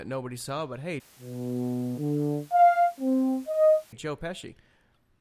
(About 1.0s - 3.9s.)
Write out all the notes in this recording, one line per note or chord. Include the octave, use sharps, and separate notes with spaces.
B2
D3
F5
C4
D#5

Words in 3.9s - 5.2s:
Joe Pesci.